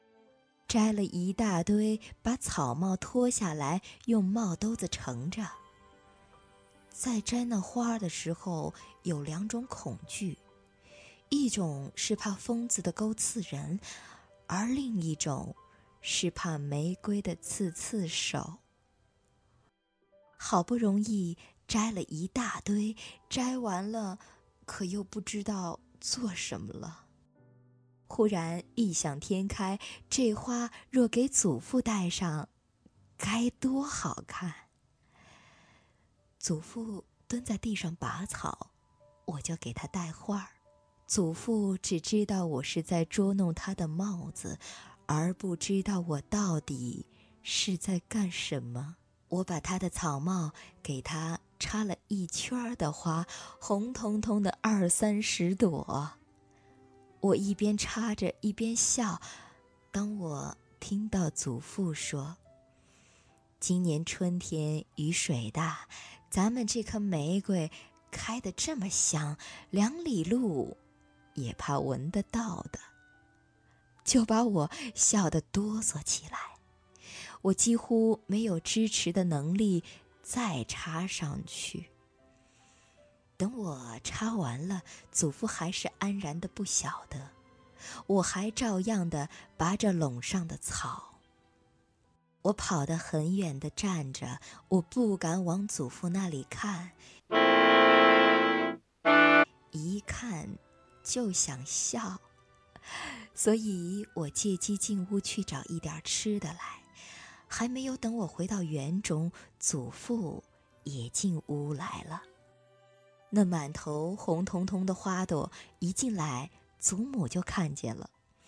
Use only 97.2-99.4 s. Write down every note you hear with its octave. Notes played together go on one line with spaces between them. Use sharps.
A#2 F3 A3 C4 E4
E3 A3 D4